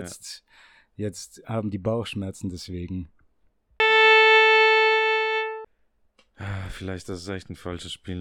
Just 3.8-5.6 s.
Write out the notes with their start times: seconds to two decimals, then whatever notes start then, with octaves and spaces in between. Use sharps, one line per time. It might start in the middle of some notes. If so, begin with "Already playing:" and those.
Already playing: A4